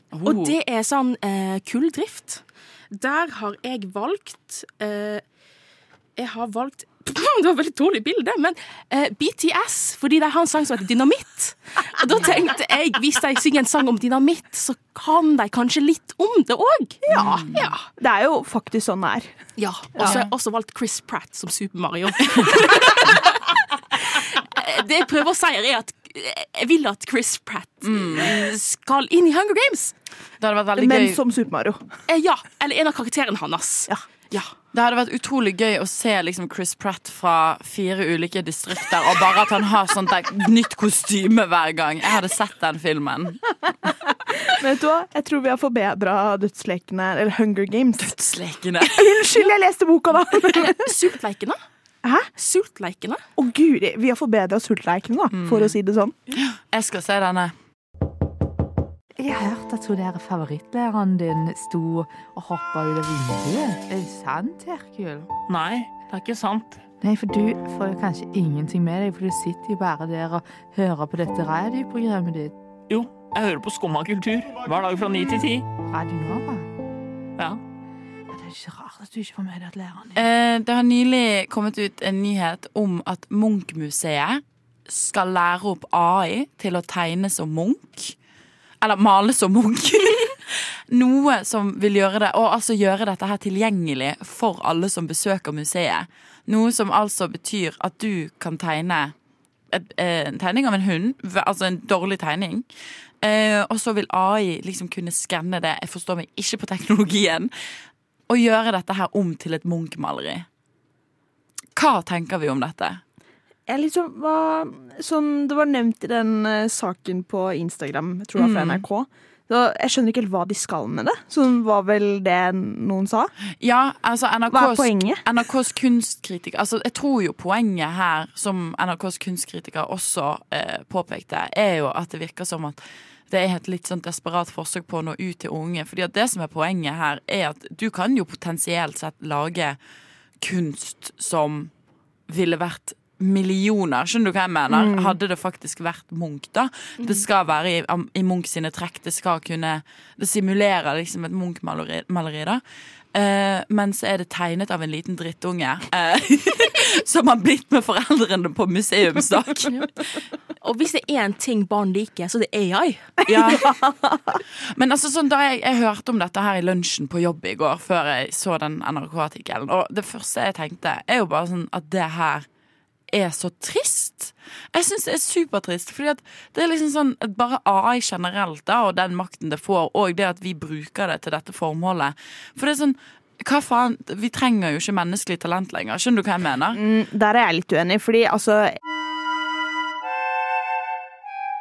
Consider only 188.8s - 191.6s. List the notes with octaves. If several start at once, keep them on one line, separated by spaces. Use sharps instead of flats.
D#4 B5 F6
C5 F#5 A5
G5 G#5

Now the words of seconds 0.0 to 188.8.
Oh. Og det er sånn eh, kulldrift. Der har jeg valgt eh, Jeg har valgt Det var et veldig dårlig bilde, men eh, BTS. Fordi de har en sang som heter Dynamitt. Og da tenkte jeg, hvis de synger en sang om dynamitt, så kan de kanskje litt om det òg. Ja. ja. Det er jo faktisk sånn det er. Ja, og så har jeg også valgt Chris Pratt som Super Mario. det jeg prøver å si, er at jeg vil at Chris Pratt eh, skal inn i Hunger Games. Det hadde vært veldig Men gøy. som Super Mario. Eh, ja, eller en av karakterene hans. Ja. Ja. Det hadde vært utrolig gøy å se liksom Chris Pratt fra fire ulike distrikter, og bare at han har sånt der nytt kostyme hver gang. Jeg hadde sett den filmen. Vet du hva? Jeg tror vi har forbedra Dødslekene, eller Hunger Games. Dødslekene. Unnskyld, jeg leste boka, da! Sultleikene. Hæ? Sultleikene. Å guri, vi har forbedra Sultleikene, da, for å si det sånn. Jeg skal se denne. Jeg har hørt at hun der favorittlæreren din sto og hoppa ut av vinduet. Er det sant, Herkul? Nei, det er ikke sant. Nei, for du får jo kanskje ingenting med deg, for du sitter jo bare der og hører på dette radioprogrammet ditt. Jo, jeg hører på Skumma kultur hver dag fra ni til ti. Radio Nova. Ja. Ja, det er ikke rart at du ikke får med deg at læreren din Eh, det har nylig kommet ut en nyhet om at Munch-museet skal lære opp AI til å tegne som Munch. Eller male som munk. Noe som vil gjøre det, og altså gjøre dette her tilgjengelig for alle som besøker museet. Noe som altså betyr at du kan tegne eh, en tegning av en hund, altså en dårlig tegning. Eh, og så vil AI liksom kunne skanne det, jeg forstår meg ikke på teknologien, og gjøre dette her om til et Munch-maleri. Hva tenker vi om dette? Jeg liksom var, som det var nevnt i den eh, saken på Instagram, jeg tror var fra Mm. NRK. Så jeg skjønner ikke helt hva de skal med det. Sånn var vel det noen sa. Ja, altså Hva er NRKs, poenget? NRKs kunstkritiker altså Jeg tror jo poenget her, som NRKs kunstkritiker også eh, påpekte, er jo at det virker som at det er et litt sånn desperat forsøk på å nå ut til unge. Fordi at det som er poenget her, er at du kan jo potensielt sett lage kunst som ville vært millioner. Skjønner du hva jeg mener? Hadde det faktisk vært Munch, da. Det skal være i, i Munch sine trekk. Det skal kunne Det simulerer liksom et Munch-maleri, da. Uh, men så er det tegnet av en liten drittunge uh, som har blitt med foreldrene på museumsdag. Og hvis det er én ting barn liker, så det er AI. Ja. Men altså sånn, da jeg, jeg hørte om dette her i lunsjen på jobb i går, før jeg så den NRK-artikkelen, og det første jeg tenkte, er jo bare sånn at det her er så trist. Jeg syns det er supertrist. Fordi at det er liksom sånn at bare AI generelt, da, og den makten det får, og det at vi bruker det til dette formålet. For det er sånn hva faen, Vi trenger jo ikke menneskelig talent lenger. Skjønner du hva jeg mener? Mm, Der er jeg litt uenig, fordi altså,